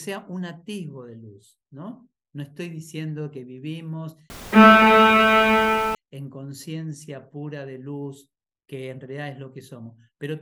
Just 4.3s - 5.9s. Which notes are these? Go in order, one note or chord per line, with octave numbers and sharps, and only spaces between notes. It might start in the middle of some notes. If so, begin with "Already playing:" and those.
A3
A3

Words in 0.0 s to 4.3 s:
sea un atisbo de luz, ¿no? No estoy diciendo que vivimos